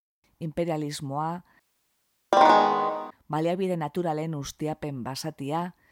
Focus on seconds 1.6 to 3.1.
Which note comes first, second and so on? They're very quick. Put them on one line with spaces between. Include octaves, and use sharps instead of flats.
G3 C4 D#3 B3 G#3